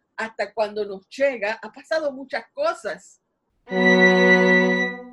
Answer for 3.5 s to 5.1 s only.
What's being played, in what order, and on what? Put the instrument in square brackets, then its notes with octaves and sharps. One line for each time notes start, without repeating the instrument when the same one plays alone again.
[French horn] F#3 [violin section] B3 B6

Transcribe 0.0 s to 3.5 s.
hasta cuando nos llega, ha pasado muchas cosas.